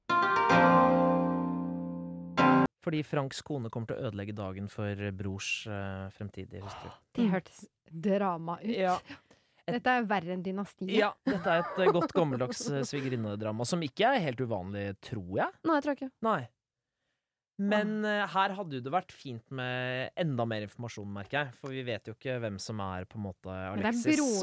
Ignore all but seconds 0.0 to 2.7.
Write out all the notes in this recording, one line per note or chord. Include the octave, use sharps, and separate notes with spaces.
F4
G4
A#4
F2 F3 A#3 D4 C5
F2 D3 G3 C4 F5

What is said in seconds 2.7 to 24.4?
Fordi Franks kone kommer til å ødelegge dagen for brors uh, fremtidige hustru. Det hørtes drama ut. Ja. Dette er verre enn dynastiet. ja, dette er et eh, godt gammeldags eh, svigerinnedrama, som ikke er helt uvanlig, tror jeg. Nei, jeg tror ikke. Nei. Men eh, her hadde jo det vært fint med enda mer informasjon, merker jeg. For vi vet jo ikke hvem som er på en måte Alexis, broren.